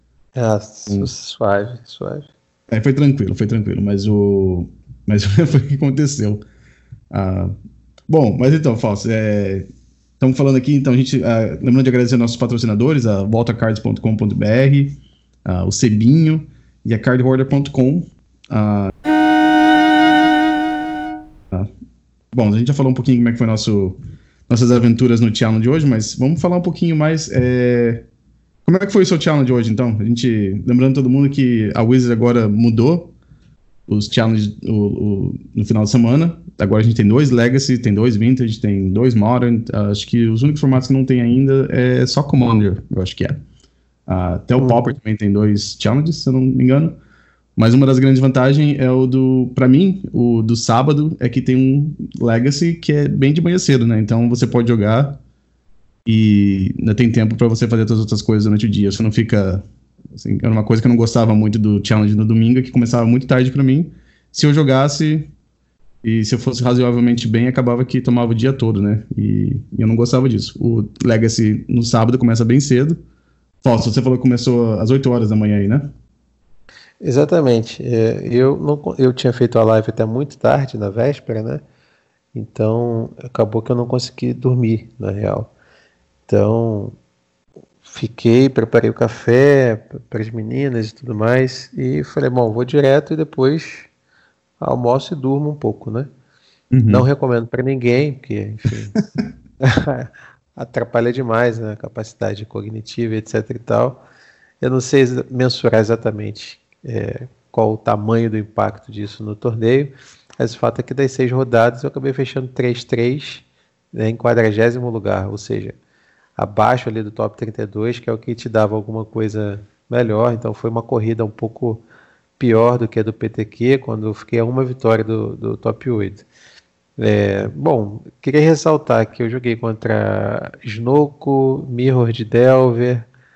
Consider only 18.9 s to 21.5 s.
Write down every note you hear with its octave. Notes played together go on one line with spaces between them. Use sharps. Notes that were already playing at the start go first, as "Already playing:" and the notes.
D#4 F#5